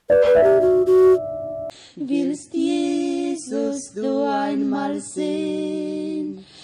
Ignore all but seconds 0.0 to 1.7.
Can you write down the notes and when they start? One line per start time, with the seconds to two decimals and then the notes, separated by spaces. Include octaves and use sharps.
0.10 B4 D5
0.26 B4
0.35 E5
0.43 G4
0.61 F#4
0.86 F#4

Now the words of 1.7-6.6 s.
willst Jesus du einmal sehen,